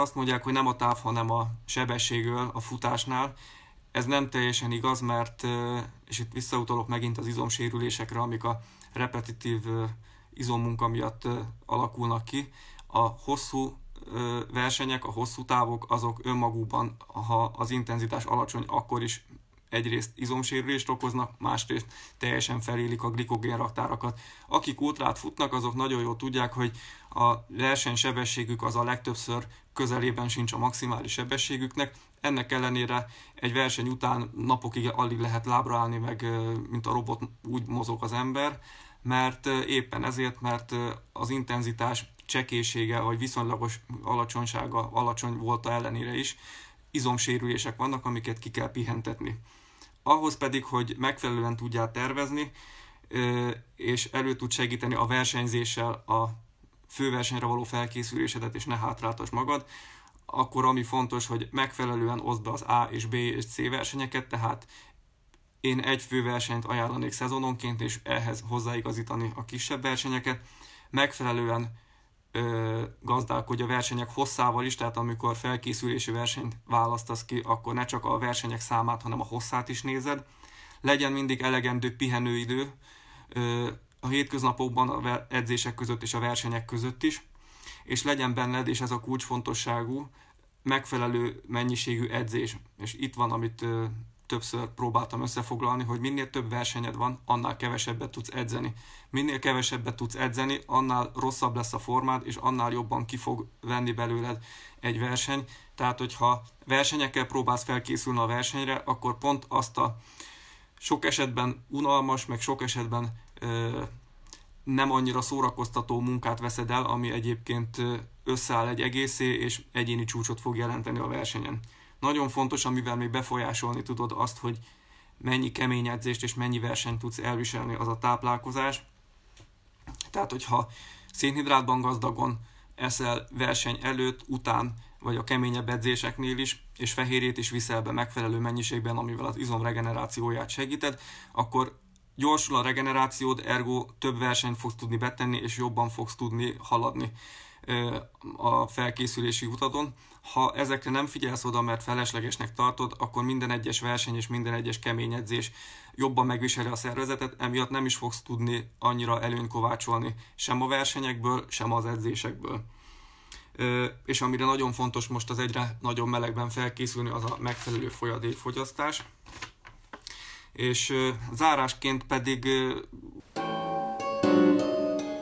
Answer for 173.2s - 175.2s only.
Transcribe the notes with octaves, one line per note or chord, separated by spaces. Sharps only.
F#2 E3 A3 G5
C#5
F3 F#3 G#3 D4 F#4
D#5
G#4